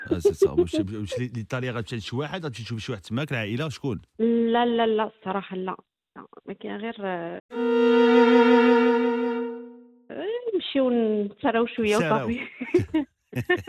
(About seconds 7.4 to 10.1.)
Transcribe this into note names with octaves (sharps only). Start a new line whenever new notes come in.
B3 A#4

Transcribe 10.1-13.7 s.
نمشيو نتسراو شوية. وصافي